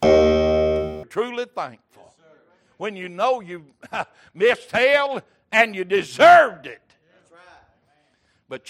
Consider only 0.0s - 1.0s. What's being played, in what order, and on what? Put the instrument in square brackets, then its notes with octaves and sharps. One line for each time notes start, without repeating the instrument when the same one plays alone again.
[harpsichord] D#2